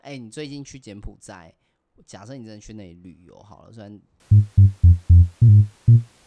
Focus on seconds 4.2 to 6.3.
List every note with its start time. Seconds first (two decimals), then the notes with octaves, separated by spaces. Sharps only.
4.31 G#2
4.57 G2
4.83 F2
5.10 F2
5.42 A#2
5.48 G#2
5.88 A#2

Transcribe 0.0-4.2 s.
哎、欸，你最近去柬埔寨，假设你真的去那里旅游好了，虽然